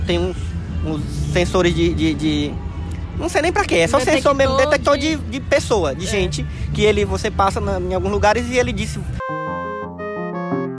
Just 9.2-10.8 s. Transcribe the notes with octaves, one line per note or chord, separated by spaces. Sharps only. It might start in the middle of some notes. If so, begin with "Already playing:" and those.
Already playing: C5
D#3
F2
G#3
F2
G#3 D#5
F3
F3 C#5
C3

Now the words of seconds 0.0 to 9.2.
tem uns, uns sensores de- de- de não sei nem pra quê, é só Detector sensor mesmo, detector de- de, de pessoa, de É. gente, que ele você passa na- em alguns lugares e ele diz se,